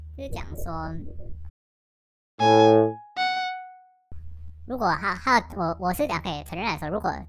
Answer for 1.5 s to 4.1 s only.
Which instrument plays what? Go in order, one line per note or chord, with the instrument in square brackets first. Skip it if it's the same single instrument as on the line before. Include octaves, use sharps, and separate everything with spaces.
[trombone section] A2 [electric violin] G#5
[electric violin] F#5